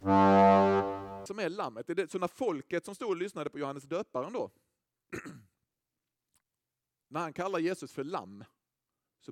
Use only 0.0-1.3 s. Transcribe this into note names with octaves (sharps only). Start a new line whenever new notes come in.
G2